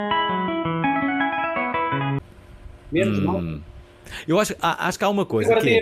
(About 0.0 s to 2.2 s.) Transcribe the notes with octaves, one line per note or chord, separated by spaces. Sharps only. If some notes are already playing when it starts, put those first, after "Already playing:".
Already playing: G#3
E4 B5
F#3
E4
E3
C#4 G#5
E5
C#4
F#5
E4 G#5
G#5
E4
E5
B3 C#5
E4 B4
C#3 B4
G#4